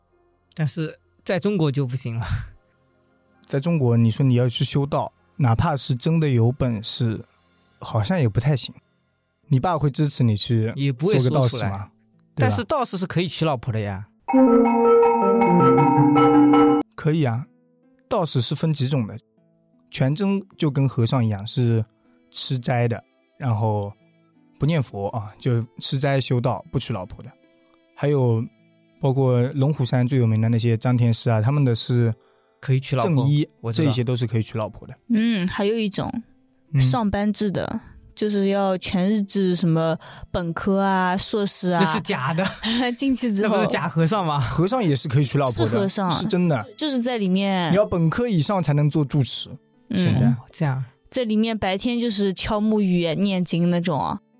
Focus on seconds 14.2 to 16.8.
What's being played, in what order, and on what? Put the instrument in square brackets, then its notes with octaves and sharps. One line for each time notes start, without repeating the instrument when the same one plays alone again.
[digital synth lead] C4 [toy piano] G5 A#5
[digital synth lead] A#3 [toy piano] A#4
[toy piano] G5 A#5
A#4
G5 A#5
[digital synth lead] A#3
[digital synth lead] G3 [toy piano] A#4
[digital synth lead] A#3
[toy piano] G5 A#5
[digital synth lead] F3
[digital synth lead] C3 [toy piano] A#4
[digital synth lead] D3 [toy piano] G5 A#5
[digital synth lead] C3 [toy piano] D4
[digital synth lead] C3 [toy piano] A#4 G5 C6
[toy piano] D4
A#4 G5 C6
[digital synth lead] C3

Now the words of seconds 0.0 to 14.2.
但是在中国就不行了。在中国，你说你要去修道，哪怕是真的有本事，好像也不太行。你爸会支持你去也不会做个道士吗？但是道士是可以娶老婆的呀。